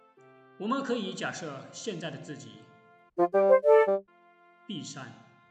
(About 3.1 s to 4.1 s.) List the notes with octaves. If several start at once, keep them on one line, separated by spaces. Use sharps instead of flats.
F3 F4
G3 G4
C5
A4 D5
G3